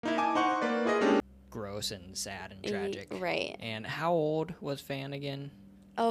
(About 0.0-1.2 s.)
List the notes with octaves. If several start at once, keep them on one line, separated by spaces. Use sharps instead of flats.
A#3 D#4 E4
D#5 G#5 A5 D6
D#4 C5 F#5 C#6
A#3 B4 D5
E4 F4 G#4 A#4 D#5
G#3 A#3 C#4 D4 G4 A4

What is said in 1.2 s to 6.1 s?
gross, and sad and tragic. Right. And how old was Fan again? Oh,